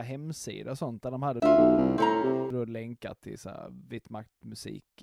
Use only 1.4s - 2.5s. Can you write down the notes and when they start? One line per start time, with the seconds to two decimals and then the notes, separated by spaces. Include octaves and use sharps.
1.42 D2 F4 E5
1.57 B1
1.77 C2
1.98 A2 C4 C#4 A#5
2.23 C3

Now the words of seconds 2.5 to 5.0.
då länkar till så här vitt maktmusik,